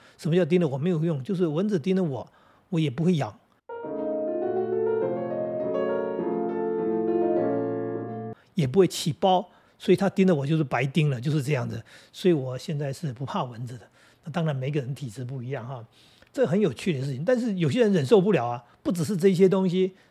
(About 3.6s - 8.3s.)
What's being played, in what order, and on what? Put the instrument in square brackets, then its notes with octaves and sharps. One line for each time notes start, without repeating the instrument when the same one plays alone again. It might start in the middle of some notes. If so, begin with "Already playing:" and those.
[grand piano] A#4
C#3 A3 D#4
D#4
D#4
F4
A#2 A3 F#4
F#4
A4
A#4
C3 F3 A3 C5
C#5
D#5
D#5
C#3 F#3 A3 D#5
C#5
A#4
C#3 F3 A3
A4
A2 F3 A3
F4
D#4
A#2 F3 A3 C#4
A#2 A3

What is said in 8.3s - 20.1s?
也不会起包，所以它叮了我就是白叮了，就是这样子。所以我现在是不怕蚊子的。那当然每个人体质不一样哈，这很有趣的事情。但是有些人忍受不了啊，不只是这些东西，